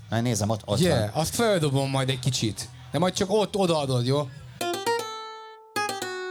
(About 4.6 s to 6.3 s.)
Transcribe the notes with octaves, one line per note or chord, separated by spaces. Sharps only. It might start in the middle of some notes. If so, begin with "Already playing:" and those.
F4
G4
A#4
A4
G#4
G4
F#4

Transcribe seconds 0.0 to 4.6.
Na, nézem, ott, ott Yeah, van. azt feldobom majd egy kicsit. De majd csak ott odaadod, jó?